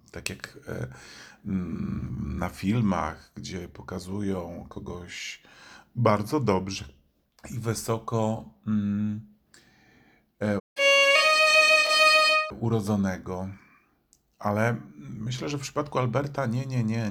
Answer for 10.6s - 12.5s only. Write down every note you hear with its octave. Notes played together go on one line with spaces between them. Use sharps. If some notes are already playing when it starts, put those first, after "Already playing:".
C#5
D#5
D#5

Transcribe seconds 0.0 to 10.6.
tak jak e, mm, na filmach, gdzie pokazują kogoś bardzo dobrze i wysoko mm, e,